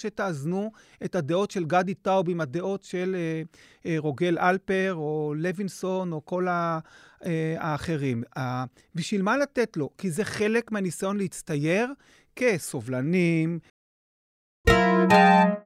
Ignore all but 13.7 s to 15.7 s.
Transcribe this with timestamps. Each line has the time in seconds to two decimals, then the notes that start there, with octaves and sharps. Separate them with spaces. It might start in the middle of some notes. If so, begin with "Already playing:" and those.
14.67 F#3 E4 F4 A#4
15.10 G#3 F5 G5 A5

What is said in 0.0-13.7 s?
שתאזנו את הדעות של גדי טאוב עם הדעות של אה, אה, רוגל אלפר, או לוינסון, או כל ה... אה, האחרים. בשביל מה לתת לו? כי זה חלק מהניסיון להצטייר כסובלנים,